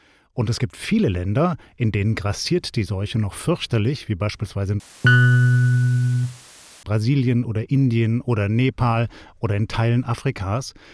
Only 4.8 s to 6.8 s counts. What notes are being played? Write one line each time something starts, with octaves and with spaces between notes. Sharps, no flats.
B2 F#6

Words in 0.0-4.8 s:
Und es gibt viele Länder, in denen grassiert die Seuche noch fürchterlich, wie beispielsweise in